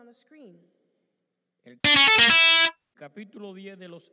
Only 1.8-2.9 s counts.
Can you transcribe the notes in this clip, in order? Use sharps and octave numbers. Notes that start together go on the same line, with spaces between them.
D4
C#4
A4
A#3
E4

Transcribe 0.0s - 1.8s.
on the screen. El